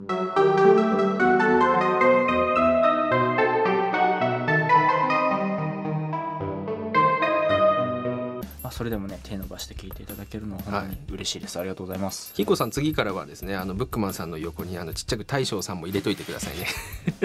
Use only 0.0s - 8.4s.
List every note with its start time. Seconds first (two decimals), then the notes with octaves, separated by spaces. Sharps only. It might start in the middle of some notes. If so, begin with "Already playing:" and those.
Already playing: G2
0.09 F#3 E5
0.36 D#3 G4 G5
0.57 G4 G5
0.64 A3
0.78 E5
0.92 G2
0.99 E5
1.19 E2 F#4 F#5
1.40 A4 A5
1.47 E2
1.60 C5 C6
1.74 F#3
1.81 D#5 D#6
2.01 B2 C5 C6
2.28 E2 D#5 D#6
2.56 E2 E5 E6
2.83 D#4 D#5 D#6
3.11 B2 C5 C6
3.38 C4 A4 A5
3.65 F#3 G4 G5
3.93 D#4 F#4 F#5
4.20 B2 E5
4.48 D#3 A4 A5
4.69 B4 B5
4.75 D#3
4.89 C5 C6
5.03 C4
5.10 D#5 D#6
5.31 G3
5.58 D#3
5.85 D#3
6.13 E4
6.40 G2
6.67 A3
6.94 D#3 C5 C6
7.22 E4 D#5 D#6
7.49 G2 D#5 D#6
7.77 B2
8.05 B2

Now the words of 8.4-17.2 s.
まあ、それでもね手伸ばして聞いていただけるのは本当に嬉しいです、ありがとうございます。ひーこさん次からはですねあのブックマンさんの横にあのちっちゃく大将さんも入れといてくださいね。